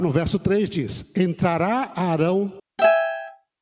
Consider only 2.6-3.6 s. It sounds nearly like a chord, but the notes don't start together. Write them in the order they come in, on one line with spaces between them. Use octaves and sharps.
G5 E5 G#5